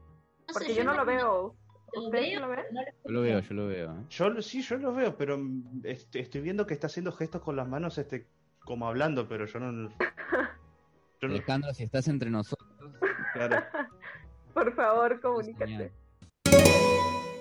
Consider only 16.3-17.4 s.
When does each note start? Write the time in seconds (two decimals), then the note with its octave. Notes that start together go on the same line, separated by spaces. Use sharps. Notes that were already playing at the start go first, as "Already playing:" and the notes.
16.46 C#4
16.52 C#5
16.59 D#5
16.65 B4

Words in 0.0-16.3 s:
No sé, Porque yo no lo veo. Lo ¿Ustedes veo, lo ven? Yo lo veo, yo lo veo. ¿eh? Yo sí, yo lo veo, pero estoy viendo que está haciendo gestos con las manos, este, como hablando, pero yo no. Yo no Alejandro, si estás entre nosotros, claro. Por favor, comunícate.